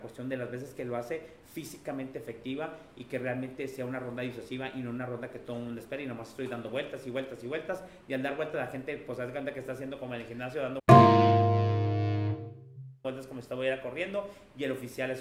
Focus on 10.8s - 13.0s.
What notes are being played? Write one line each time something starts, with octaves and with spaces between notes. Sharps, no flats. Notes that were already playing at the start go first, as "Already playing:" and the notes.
C2 G#2 C3 A#3 F4